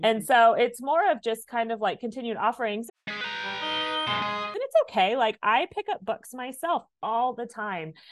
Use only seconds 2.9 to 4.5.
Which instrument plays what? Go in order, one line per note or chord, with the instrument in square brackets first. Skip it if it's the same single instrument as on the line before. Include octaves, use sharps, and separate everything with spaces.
[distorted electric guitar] G#3 G#4 [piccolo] B6
[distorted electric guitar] B4 A#5 [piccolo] G6
[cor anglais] G3
[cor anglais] D#4 [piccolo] G7
[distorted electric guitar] F#2 B2 [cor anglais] G#3
[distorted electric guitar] G#4 [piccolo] D#5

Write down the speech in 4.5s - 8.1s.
And it's okay. Like I pick up books myself all the time